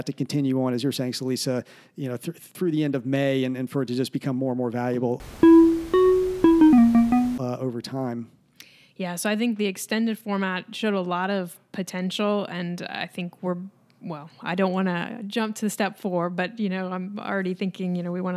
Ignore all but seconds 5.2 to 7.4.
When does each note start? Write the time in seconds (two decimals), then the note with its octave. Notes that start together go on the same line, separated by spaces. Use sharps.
5.43 E4
5.94 F#4
6.44 E4
6.61 D#4
6.73 B3
6.78 A#3
6.95 A#3
7.12 B3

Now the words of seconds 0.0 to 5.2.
to continue on, as you're saying, Celisa, you know, th- through the end of May and, and for it to just become more and more valuable